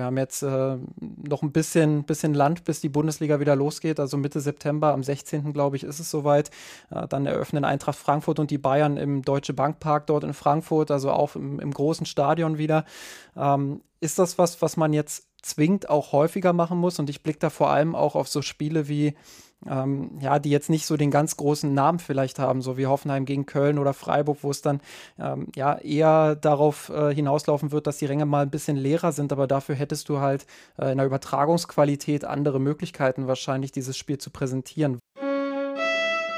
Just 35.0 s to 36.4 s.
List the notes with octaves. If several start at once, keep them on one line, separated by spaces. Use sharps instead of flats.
C#4
E5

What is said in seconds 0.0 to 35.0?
Wir haben jetzt äh, noch ein bisschen, bisschen Land, bis die Bundesliga wieder losgeht. Also Mitte September, am 16. glaube ich, ist es soweit. Äh, dann eröffnen Eintracht Frankfurt und die Bayern im Deutsche Bankpark dort in Frankfurt, also auch im, im großen Stadion wieder. Ähm, ist das was, was man jetzt zwingend auch häufiger machen muss? Und ich blicke da vor allem auch auf so Spiele wie, ähm, ja, die jetzt nicht so den ganz großen Namen vielleicht haben, so wie Hoffenheim gegen Köln oder Freiburg, wo es dann ähm, ja eher darauf äh, hinauslaufen wird, dass die Ränge mal ein bisschen leerer sind, aber dafür hättest du halt äh, in der Übertragungsqualität andere Möglichkeiten wahrscheinlich, dieses Spiel zu präsentieren.